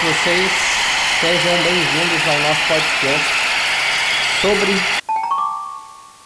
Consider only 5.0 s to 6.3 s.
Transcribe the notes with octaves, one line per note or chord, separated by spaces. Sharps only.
A5
G5
A#5
C#6
D6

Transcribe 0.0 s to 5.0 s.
com vocês? Sejam bem-vindos ao nosso podcast sobre